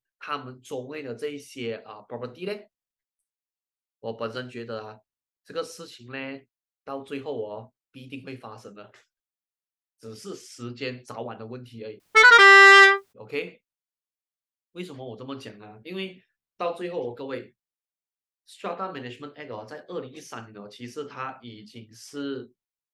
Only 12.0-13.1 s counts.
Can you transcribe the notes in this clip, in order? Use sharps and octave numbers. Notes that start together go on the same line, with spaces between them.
A4
B4
A#4
G4